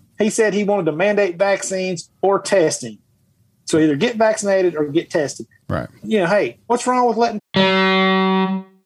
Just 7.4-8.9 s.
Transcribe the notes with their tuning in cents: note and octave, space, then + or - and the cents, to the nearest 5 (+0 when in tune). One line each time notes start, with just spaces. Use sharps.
F#3 +45